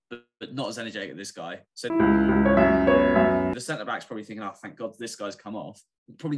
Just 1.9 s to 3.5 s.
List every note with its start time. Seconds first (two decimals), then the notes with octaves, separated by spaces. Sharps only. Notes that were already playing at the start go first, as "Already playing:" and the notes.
Already playing: E4
2.00 C#2
2.29 C#2
2.45 C#5
2.57 F#2 E5
2.87 B3 C#5
3.16 F#2 E5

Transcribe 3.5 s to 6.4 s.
the centre back's probably thinking, "Oh, thank God this guy's come off." Probably